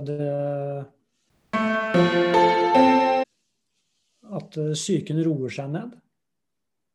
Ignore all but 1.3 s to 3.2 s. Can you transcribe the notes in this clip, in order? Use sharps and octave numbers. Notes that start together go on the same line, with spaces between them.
A3
F3
A4
C4